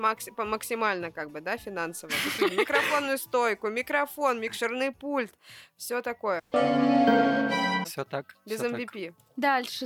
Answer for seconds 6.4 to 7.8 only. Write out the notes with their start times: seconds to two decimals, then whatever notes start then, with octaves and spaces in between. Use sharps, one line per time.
6.54 D3 B3 C#4 D5 F5
7.07 A3 A#4 F5 G6
7.48 F#3 G5 B5